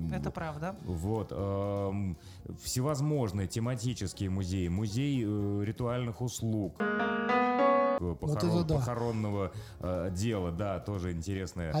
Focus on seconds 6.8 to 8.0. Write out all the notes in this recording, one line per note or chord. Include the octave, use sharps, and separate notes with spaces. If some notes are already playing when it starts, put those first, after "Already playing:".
Already playing: G#3 A#3
A#3
B3
C#4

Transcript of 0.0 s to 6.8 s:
это правда. Вот. эм, всевозможные тематические музеи. Музей э, ритуальных услуг,